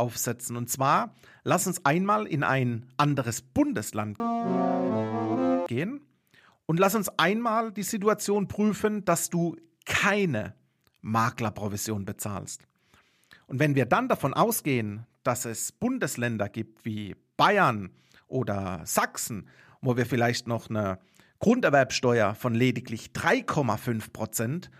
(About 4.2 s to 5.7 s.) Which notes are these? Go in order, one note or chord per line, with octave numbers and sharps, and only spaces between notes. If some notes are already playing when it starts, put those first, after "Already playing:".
Already playing: A#3
C3 F#3
A2 A3
A#3
A#3
F3 C4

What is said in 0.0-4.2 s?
aufsetzen. Und zwar, lass uns einmal in ein anderes Bundesland